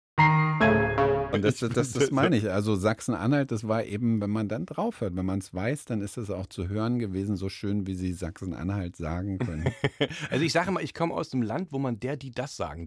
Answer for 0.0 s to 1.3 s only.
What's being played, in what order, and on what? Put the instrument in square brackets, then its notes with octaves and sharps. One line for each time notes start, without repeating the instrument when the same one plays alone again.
[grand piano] D#3 A#5 C7
[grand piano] D1 G#6 D#7 [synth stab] C#3 A3
[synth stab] C#3